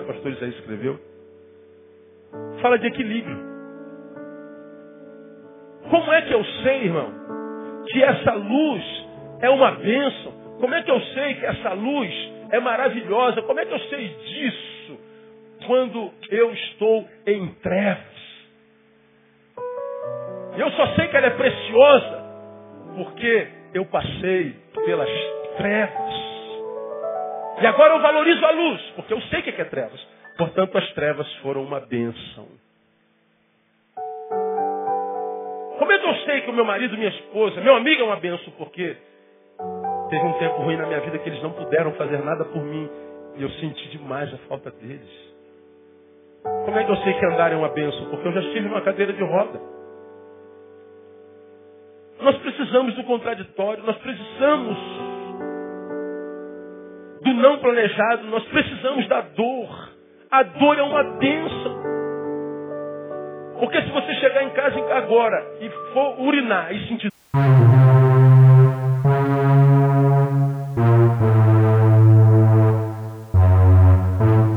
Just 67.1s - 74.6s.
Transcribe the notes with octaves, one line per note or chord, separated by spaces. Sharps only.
C#3
C3
A#2
C3
C#3
A#2
A2
F#2
A2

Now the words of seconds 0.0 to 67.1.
o pastor Isaías escreveu. Fala de equilíbrio. Como é que eu sei, irmão, que essa luz é uma bênção? Como é que eu sei que essa luz é maravilhosa? Como é que eu sei disso quando eu estou em trevas? Eu só sei que ela é preciosa porque eu passei pelas trevas. E agora eu valorizo a luz, porque eu sei o que é trevas. Portanto, as trevas foram uma bênção. Como é que eu sei que o meu marido, minha esposa, meu amigo é uma bênção? Porque teve um tempo ruim na minha vida que eles não puderam fazer nada por mim. E eu senti demais a falta deles. Como é que eu sei que andar é uma bênção? Porque eu já estive numa cadeira de roda. Nós precisamos do contraditório, nós precisamos do não planejado, nós precisamos da dor. A dor é uma bênção. Porque se você chegar em casa agora e for urinar e sentir